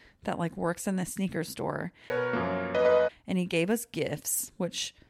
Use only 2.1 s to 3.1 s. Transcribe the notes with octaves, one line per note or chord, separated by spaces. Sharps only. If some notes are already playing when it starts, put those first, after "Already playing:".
Already playing: B2 A#4 B4 C#5
F#2 F3 A#3
B4 D#5
B4 D#5